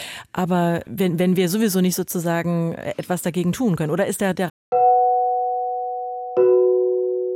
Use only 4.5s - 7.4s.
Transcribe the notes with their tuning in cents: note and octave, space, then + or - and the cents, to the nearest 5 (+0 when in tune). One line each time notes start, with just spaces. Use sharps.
B4 +0 F#5 +0
F#4 +0 B4 +0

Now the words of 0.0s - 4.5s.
Aber wenn, wenn wir sowieso nicht sozusagen etwas dagegen tun können, oder ist der, der